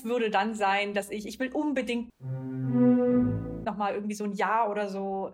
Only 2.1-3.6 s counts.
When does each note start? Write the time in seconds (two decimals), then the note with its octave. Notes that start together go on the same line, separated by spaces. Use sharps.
2.23 C3
2.71 B3
3.18 A1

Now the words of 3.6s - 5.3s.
noch mal irgendwie so ein Jahr oder so